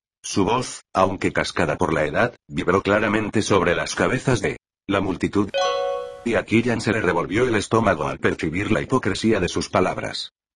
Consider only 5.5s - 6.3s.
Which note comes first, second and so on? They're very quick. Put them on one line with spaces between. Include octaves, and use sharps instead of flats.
C#5 F#5 C#6 B4